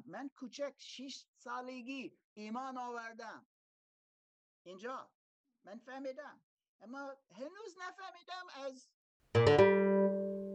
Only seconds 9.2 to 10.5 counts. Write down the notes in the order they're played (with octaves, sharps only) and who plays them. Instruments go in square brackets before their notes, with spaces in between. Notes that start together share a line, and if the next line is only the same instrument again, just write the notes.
[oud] A#2
D3
G3